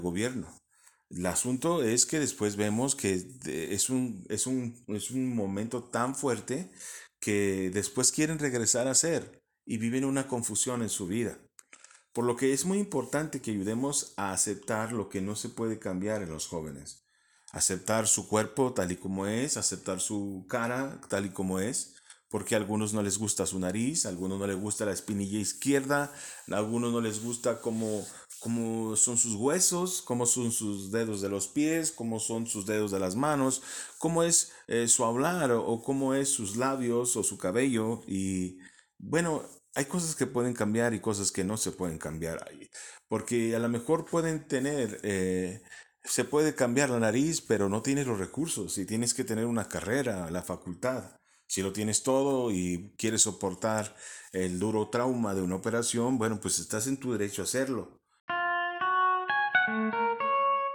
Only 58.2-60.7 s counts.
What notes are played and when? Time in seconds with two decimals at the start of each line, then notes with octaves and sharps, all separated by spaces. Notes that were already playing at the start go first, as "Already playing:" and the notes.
58.30 F4
58.81 F#4
59.30 G#5
59.55 F#5
59.68 A3
59.93 A#4
60.20 C#5